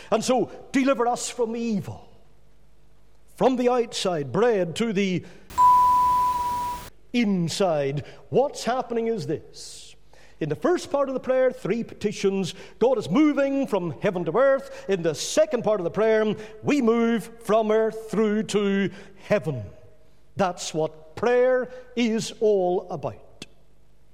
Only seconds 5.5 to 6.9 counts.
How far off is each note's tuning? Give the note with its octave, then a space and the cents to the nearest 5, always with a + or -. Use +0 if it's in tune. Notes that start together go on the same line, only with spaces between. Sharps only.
B5 +10
B5 -15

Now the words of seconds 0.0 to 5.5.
And so, deliver us from evil. From the outside, bread to the